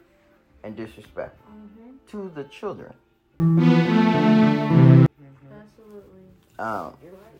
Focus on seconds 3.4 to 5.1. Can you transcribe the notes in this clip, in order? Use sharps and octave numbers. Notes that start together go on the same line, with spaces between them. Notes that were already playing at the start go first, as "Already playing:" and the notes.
Already playing: E3
F3 B3
F3 A3
D3
D3
C3 E3